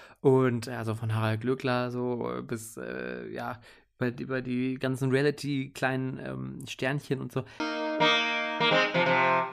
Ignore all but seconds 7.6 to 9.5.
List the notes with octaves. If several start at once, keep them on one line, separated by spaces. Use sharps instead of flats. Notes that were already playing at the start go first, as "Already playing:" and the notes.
Already playing: A#3 D#4
A#3 D#4
A#3
G#3 C4
C3 F3
C3 F3